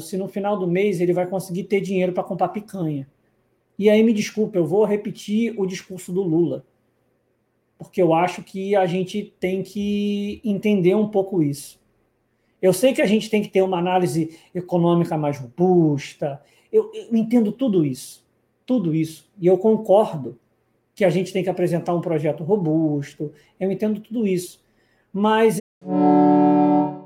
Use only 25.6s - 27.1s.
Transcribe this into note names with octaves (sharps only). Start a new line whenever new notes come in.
D3 F#3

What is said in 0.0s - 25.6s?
se no final do mês ele vai conseguir ter dinheiro para comprar picanha. E aí me desculpa, eu vou repetir o discurso do Lula, porque eu acho que a gente tem que entender um pouco isso. Eu sei que a gente tem que ter uma análise econômica mais robusta, eu, eu entendo tudo isso, tudo isso, e eu concordo que a gente tem que apresentar um projeto robusto, eu entendo tudo isso, mas